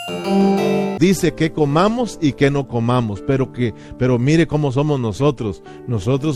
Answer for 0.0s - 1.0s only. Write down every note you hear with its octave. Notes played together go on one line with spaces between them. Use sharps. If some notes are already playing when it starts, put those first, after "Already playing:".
Already playing: F5
F2
G3
F2
D3 E5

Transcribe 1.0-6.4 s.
dice que comamos y que no comamos, pero que pero mire cómo somos nosotros. Nosotros